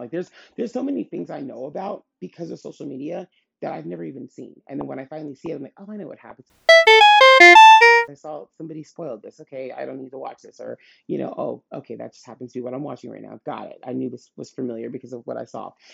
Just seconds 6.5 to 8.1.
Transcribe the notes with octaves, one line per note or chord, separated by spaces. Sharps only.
E5
A4
G#5
C5
F4
A5
A#4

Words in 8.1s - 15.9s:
I saw somebody spoiled this. Okay, I don't need to watch this. Or, you know, oh, okay, that just happens to be what I'm watching right now. Got it. I knew this was familiar because of what I saw.